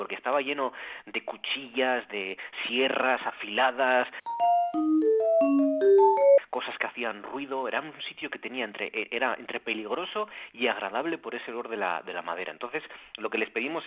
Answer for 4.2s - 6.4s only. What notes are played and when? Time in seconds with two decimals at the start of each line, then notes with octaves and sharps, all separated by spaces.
4.26 A#5
4.40 F5
4.74 D#4
5.02 A4
5.20 E5
5.41 C#4
5.59 D#5
5.81 G4
5.98 A5
6.17 C#5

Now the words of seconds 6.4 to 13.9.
cosas que hacían ruido, era un sitio que tenía entre, e, era entre peligroso y agradable por ese olor de la, de la madera. Entonces, lo que les pedimos